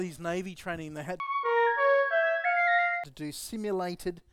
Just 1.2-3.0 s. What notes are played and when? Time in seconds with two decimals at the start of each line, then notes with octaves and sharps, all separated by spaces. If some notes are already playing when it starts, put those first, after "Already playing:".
Already playing: C#6
1.44 A#4
1.56 A#6
1.67 G#6
1.78 C#5
2.11 E5 G6
2.23 G#6
2.34 G#6
2.45 F5 C#7
2.56 C7
2.68 A#6
2.79 C7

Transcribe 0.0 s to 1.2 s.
of his Navy training, they had